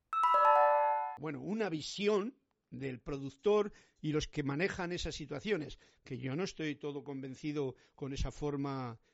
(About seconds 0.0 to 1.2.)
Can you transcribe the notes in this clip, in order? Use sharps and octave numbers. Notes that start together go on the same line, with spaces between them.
E6
B5
D5
A5
F#5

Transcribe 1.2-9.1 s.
Bueno, una visión del productor y los que manejan esas situaciones, que yo no estoy todo convencido con esa forma